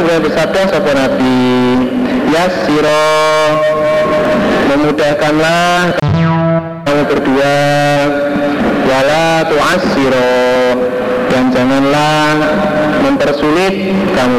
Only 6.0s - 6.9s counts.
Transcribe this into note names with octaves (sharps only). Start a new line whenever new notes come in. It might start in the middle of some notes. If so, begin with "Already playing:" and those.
D3
G2
E3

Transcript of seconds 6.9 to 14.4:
kamu berdua. Wala tu'asiro dan janganlah mempersulit kamu